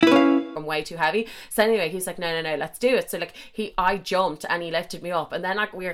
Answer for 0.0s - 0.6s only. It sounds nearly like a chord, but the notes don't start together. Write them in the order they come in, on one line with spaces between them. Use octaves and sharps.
E4 B4 C#4 F5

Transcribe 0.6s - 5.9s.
I'm way too heavy. So anyway he's like no no no let's do it. So like he I jumped and he lifted me up and then like we were